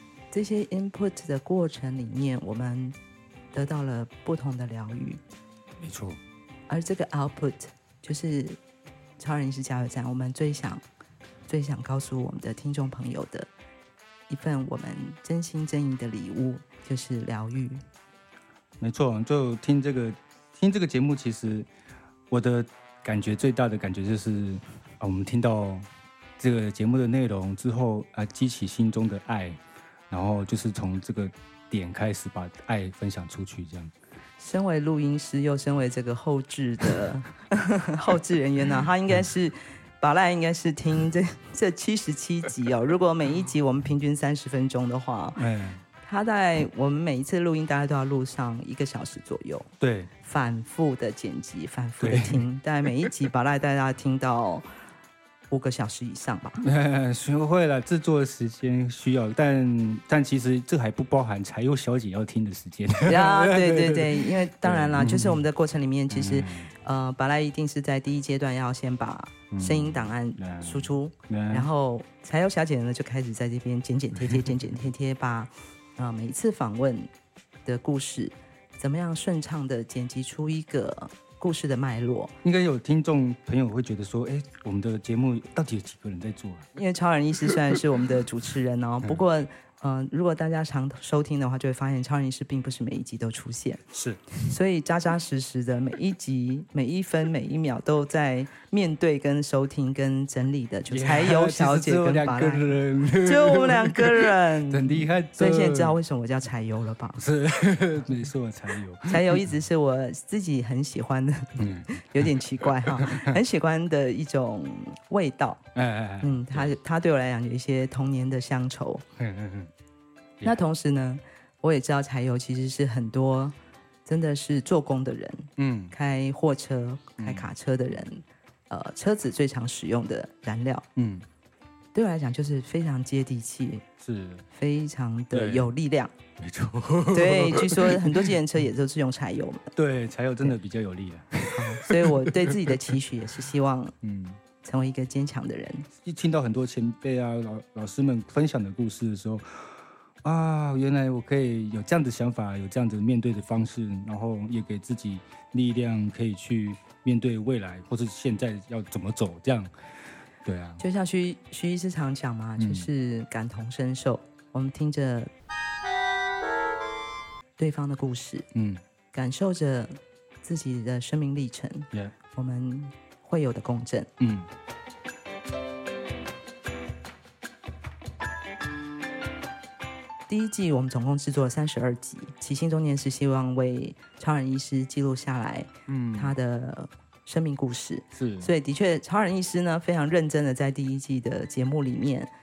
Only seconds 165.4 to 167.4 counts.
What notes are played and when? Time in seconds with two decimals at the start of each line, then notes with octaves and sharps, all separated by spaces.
165.50 G#5 A#5 D#6 G6
165.84 G4 F#5 B5
166.42 E4 A4 A#4 C#5
166.80 C6 D6